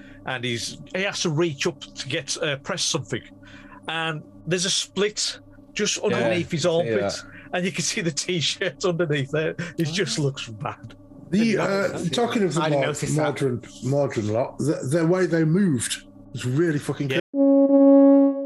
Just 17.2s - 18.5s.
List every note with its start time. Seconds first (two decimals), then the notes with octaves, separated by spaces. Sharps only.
17.35 C#4
17.69 C#4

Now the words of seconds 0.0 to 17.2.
and he's he has to reach up to get uh, press something, and there's a split just underneath his armpit. see armpits, and you can see the t-shirt underneath it. It just looks bad. The uh, talking of the mod- notice that. modern modern lot, the, the way they moved was really fucking Yeah.